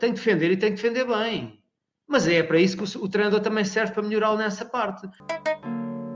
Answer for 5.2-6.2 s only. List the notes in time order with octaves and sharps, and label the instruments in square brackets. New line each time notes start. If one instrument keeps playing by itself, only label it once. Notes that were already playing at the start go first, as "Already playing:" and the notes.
Already playing: [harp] D2 D3 G3
[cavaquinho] E4
D#4
[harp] D3 F#3 A#3